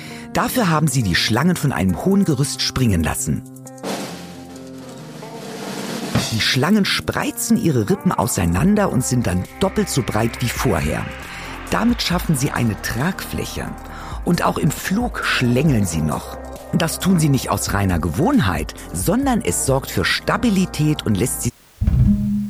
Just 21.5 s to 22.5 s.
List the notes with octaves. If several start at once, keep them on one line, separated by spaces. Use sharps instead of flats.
A2
D#3
B2
G#2
G#3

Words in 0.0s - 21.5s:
Dafür haben sie die Schlangen von einem hohen Gerüst springen lassen. Die Schlangen spreizen ihre Rippen auseinander und sind dann doppelt so breit wie vorher. Damit schaffen sie eine Tragfläche. Und auch im Flug schlängeln sie noch. Das tun sie nicht aus reiner Gewohnheit, sondern es sorgt für Stabilität und lässt sie